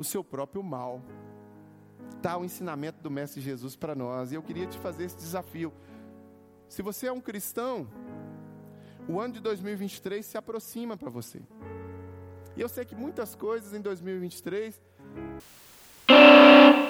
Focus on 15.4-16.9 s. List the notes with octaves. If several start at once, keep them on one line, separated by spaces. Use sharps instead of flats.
C4 D4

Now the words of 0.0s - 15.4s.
seu próprio mal. Está o ensinamento do Mestre Jesus para nós, e eu queria te fazer esse desafio. Se você é um cristão, o ano de 2023 se aproxima para você. E eu sei que muitas coisas em 2023